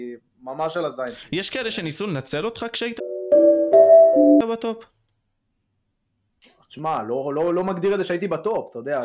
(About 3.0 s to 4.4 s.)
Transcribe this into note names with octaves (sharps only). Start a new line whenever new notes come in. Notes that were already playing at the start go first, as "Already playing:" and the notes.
Already playing: F#4 B4 D5
E4 B4 D5
G4 D5 E5
D4 F#4 C5